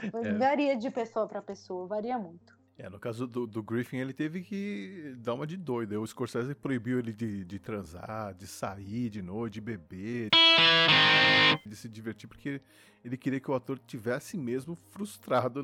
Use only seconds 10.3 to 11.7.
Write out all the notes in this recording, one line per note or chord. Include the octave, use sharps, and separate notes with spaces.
E4
E3 E4
D#3 C4